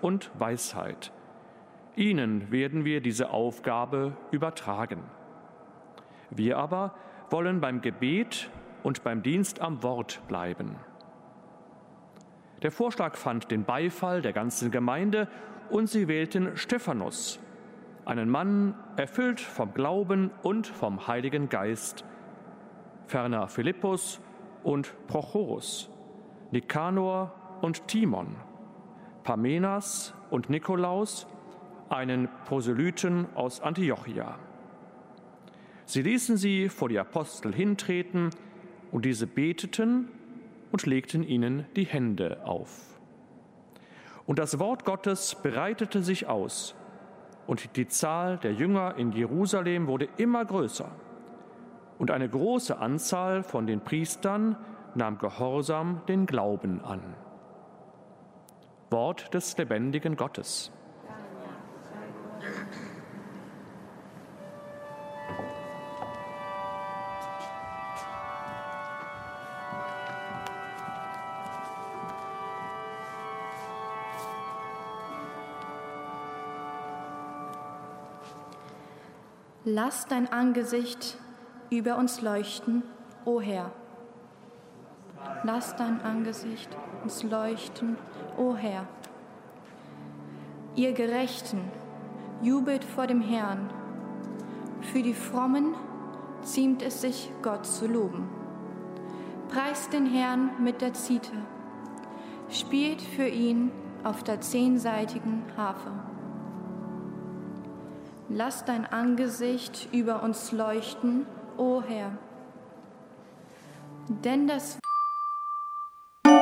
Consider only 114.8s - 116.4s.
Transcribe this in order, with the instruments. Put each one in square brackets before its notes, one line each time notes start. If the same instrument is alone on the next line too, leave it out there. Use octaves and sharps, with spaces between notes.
[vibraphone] D6
[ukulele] D4 [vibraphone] C#5 F5 F#5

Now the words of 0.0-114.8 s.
und Weisheit. Ihnen werden wir diese Aufgabe übertragen. Wir aber wollen beim Gebet und beim Dienst am Wort bleiben. Der Vorschlag fand den Beifall der ganzen Gemeinde und sie wählten Stephanus, einen Mann erfüllt vom Glauben und vom Heiligen Geist, ferner Philippus und Prochorus, Nikanor und Timon, Parmenas und Nikolaus, einen Proselyten aus Antiochia. Sie ließen sie vor die Apostel hintreten, und diese beteten und legten ihnen die Hände auf. Und das Wort Gottes breitete sich aus, und die Zahl der Jünger in Jerusalem wurde immer größer. Und eine große Anzahl von den Priestern nahm gehorsam den Glauben an. Wort des lebendigen Gottes. Lass dein Angesicht über uns leuchten, o Herr. Lass dein Angesicht uns leuchten, o Herr. Ihr Gerechten, jubelt vor dem Herrn. Für die Frommen ziemt es sich, Gott zu loben. Preist den Herrn mit der Zithe, spielt für ihn auf der zehnseitigen Harfe. Lass dein Angesicht über uns leuchten, o Herr. Denn das